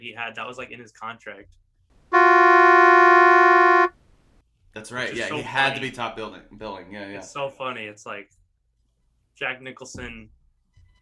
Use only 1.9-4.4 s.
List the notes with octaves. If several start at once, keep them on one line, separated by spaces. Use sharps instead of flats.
F4 F#4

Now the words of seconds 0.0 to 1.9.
He had that was like in his contract.